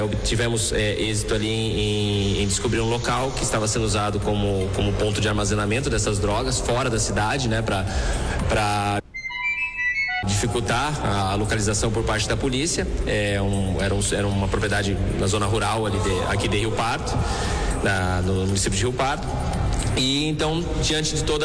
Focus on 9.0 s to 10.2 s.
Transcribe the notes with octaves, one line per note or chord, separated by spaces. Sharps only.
C7
B5
D7
E7
B6
C#7
F#5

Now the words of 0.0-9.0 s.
obtivemos é, êxito ali em, em, descobrir um local que estava sendo usado como, como ponto de armazenamento dessas drogas fora da cidade, né, para